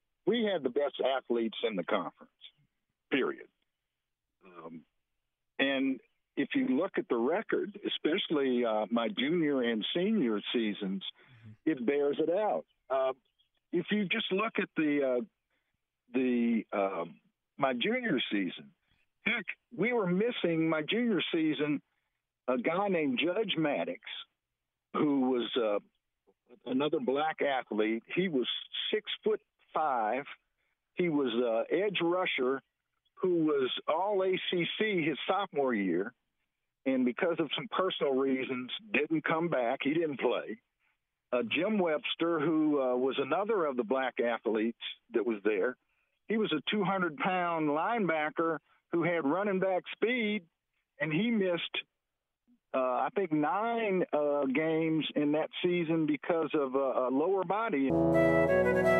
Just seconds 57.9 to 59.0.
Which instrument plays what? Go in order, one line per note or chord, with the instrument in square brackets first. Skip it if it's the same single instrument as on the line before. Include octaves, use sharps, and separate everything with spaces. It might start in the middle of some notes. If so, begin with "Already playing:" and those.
Already playing: [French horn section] E2 C#3 E3
[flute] E5
[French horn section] E2 B2 F#3 [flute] C#5
[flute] B4
C#5
E5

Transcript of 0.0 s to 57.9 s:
we had the best athletes in the conference. Period. Um, and if you look at the record, especially uh, my junior and senior seasons, mm-hmm. it bears it out. Uh, if you just look at the uh, the um, my junior season, heck, we were missing my junior season a guy named Judge Maddox, who was uh, another black athlete. He was six foot five. He was uh, edge rusher who was all ACC his sophomore year and because of some personal reasons, didn't come back. He didn't play. Uh, Jim Webster, who uh, was another of the black athletes that was there, he was a 200 pound linebacker who had running back speed, and he missed, uh, I think, nine uh, games in that season because of a, a lower body